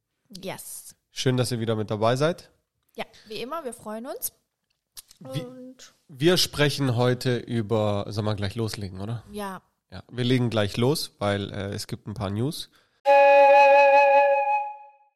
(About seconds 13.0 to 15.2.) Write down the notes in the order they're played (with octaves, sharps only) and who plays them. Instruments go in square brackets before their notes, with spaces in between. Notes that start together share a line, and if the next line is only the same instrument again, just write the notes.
[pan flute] C#5 [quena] G#5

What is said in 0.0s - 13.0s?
Yes. Schön, dass ihr wieder mit dabei seid. Ja, wie immer, wir freuen uns. Und Wir sprechen heute über, sollen wir gleich loslegen, oder? ja, Ja, wir legen gleich los, weil äh, es gibt ein paar News.